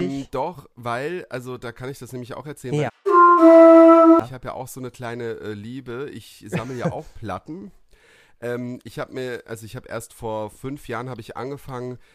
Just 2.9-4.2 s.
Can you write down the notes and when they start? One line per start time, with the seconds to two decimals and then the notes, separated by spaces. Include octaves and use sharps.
3.05 G4
3.09 F4
3.37 E4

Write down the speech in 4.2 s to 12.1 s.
weil ich habe ja auch so eine kleine äh, Liebe. Ich sammle ja auch Platten. Ähm, ich habe mir, also ich habe erst vor fünf Jahren habe ich angefangen,